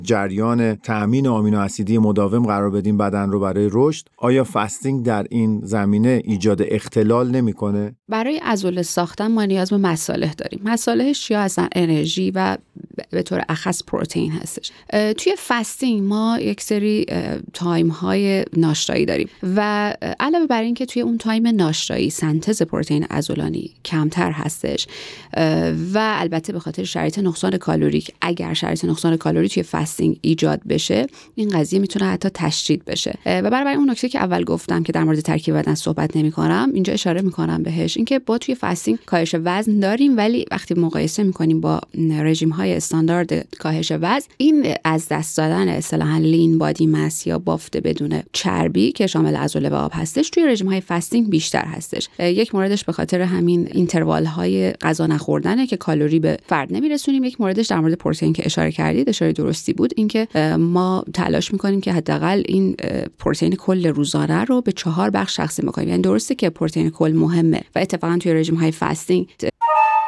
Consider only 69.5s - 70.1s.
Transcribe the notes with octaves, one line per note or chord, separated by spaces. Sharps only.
A#5
D#5
A5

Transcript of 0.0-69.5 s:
جریان تامین آمینو اسیدی مداوم قرار بدیم بدن رو برای رشد. آیا فستینگ در این زمینه ایجاد اختلال نمی‌کنه؟ برای عضله ساخت ما نیاز به مصالح داریم. مصالحش یا اصلا انرژی و به طور اخص پروتئین هستش. توی fasting ما یک سری time های ناشتایی داریم و علاوه بر اینکه توی اون time ناشتایی سنتز پروتئین عضلانی کمتر هستش و البته به خاطر شرایط نقصان caloric اگر شرایط نقصان کالری توی fasting ایجاد بشه این قضیه می‌تونه حتی تشدید بشه. و برای اون نکته که اول گفتم که در مورد ترکیب بدن صحبت نمی کنم اینجا اشاره می‌کنم بهش. اینکه با توی fasting کاهش وزن داریم ولی وقتی مقایسه می‌کنیم با رژیم های استاندارد کاهش وزن. این از دست دادن اصطلاحا lean body mass یا بافت بدون چربی که شامل عضله و آب هستش توی رژیم های fasting بیشتر هستش. یک موردش به خاطر همین interval های غذا نخوردنه که کالری به فرد نمیرسونیم. یک موردش در مورد پروتئین که اشاره کردید اشاره درستی بود. اینکه ما تلاش می‌کنیم که حداقل این پروتئین کل روزانه رو به چهار بخش تقسیم بکنیم. یعنی درسته که پروتئین کل مهمه و اتفاقا توی رژیم های fasting